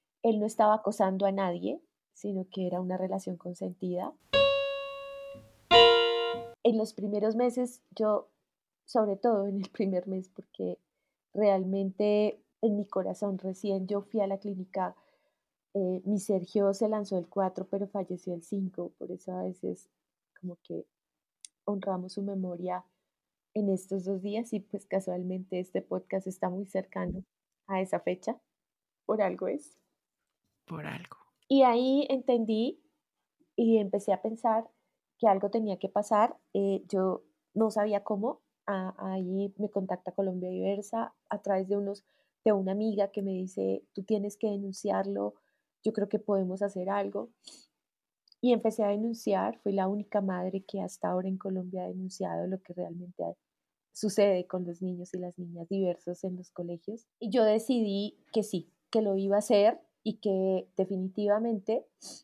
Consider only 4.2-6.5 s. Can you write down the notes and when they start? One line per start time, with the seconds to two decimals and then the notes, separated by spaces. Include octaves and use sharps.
4.34 C#5
5.71 F4 A#4 B5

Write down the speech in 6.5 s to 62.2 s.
En los primeros meses, yo, sobre todo en el primer mes, porque realmente en mi corazón recién yo fui a la clínica, eh, mi Sergio se lanzó el 4, pero falleció el 5, por eso a veces como que honramos su memoria en estos dos días y pues casualmente este podcast está muy cercano a esa fecha, por algo es. Por algo. Y ahí entendí y empecé a pensar que algo tenía que pasar. Eh, yo no sabía cómo. ahí me contacta Colombia Diversa a través de unos de una amiga que me dice, tú tienes que denunciarlo, yo creo que podemos hacer algo. Y empecé a denunciar, fui la única madre que hasta ahora en Colombia ha denunciado lo que realmente sucede con los niños y las niñas diversos en los colegios. Y yo decidí que sí, que lo iba a hacer y que definitivamente